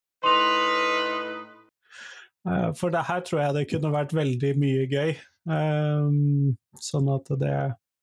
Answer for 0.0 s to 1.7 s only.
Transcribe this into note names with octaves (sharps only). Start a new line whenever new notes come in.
A2 D#4 B4 C6 F7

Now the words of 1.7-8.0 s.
Eh, for det her tror jeg det kunne vært veldig mye gøy. Um, sånn at det